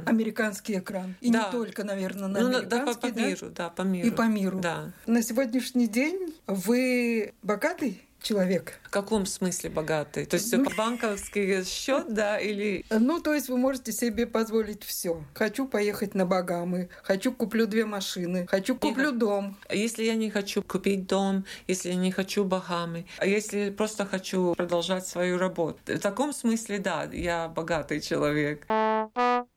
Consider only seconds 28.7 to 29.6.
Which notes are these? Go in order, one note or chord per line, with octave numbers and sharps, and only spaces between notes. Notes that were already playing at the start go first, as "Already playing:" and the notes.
Already playing: A3
B3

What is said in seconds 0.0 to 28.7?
Американский экран. И Да. не только, наверное, на Ну, американский, да, по, по миру, да, по миру. И по миру. Да. На сегодняшний день вы богатый человек? В каком смысле богатый? То есть Ну. банковский счет, да, или Ну, то есть вы можете себе позволить все. Хочу поехать на Багамы, хочу куплю две машины, хочу куплю дом. А Если я не хочу купить дом, если я не хочу Бахамы, а если просто хочу продолжать свою работу. В таком смысле, да, я богатый человек.